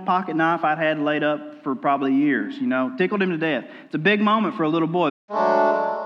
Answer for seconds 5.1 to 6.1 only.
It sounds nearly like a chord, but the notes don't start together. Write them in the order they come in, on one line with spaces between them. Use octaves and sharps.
G#3 A3 D4 F#3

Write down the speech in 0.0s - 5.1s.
pocket knife I'd had laid up for probably years, you know, tickled him to death. It's a big moment for a little boy,